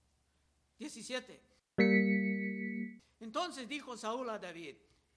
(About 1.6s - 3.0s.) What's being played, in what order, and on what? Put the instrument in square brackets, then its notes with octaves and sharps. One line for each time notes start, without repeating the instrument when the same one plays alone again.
[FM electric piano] G3 A#3 B6 C#7